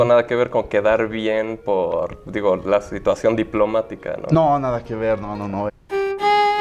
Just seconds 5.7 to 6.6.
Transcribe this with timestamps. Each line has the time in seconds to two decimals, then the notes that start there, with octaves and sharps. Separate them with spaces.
5.90 G4
6.19 G#4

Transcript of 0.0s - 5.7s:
nada que ver con quedar bien por, digo, la situación diplomática, ¿no? No, nada que ver, no, no, no.